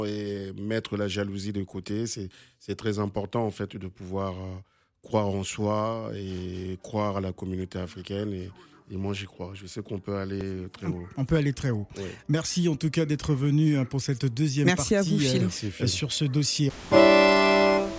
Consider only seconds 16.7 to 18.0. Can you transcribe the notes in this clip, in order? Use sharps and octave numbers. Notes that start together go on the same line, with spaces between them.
G3 D4 E4 C#5 D5 E5 C6